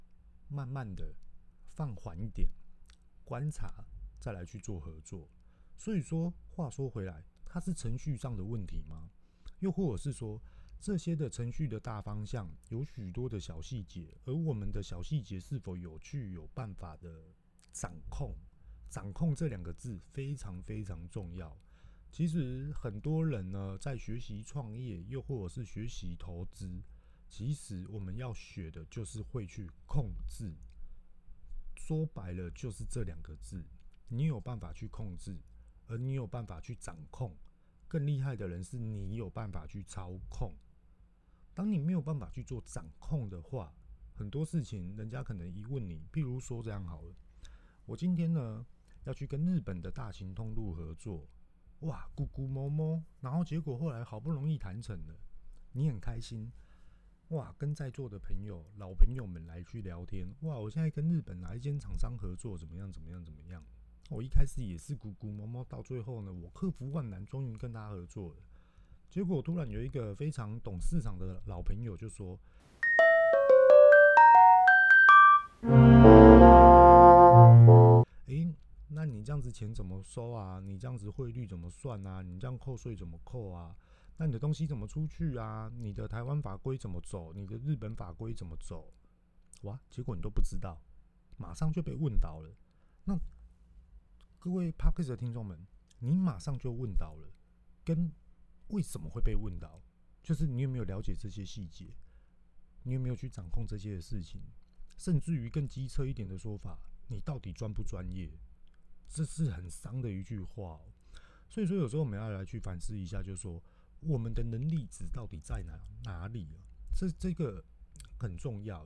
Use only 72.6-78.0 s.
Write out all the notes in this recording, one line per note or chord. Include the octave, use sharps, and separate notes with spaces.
A#6
E5
C#5
C5
D5
G6
A#5
F#5
G6
G6
D6
C2 C3 A#3
A2
F3
A#2
F2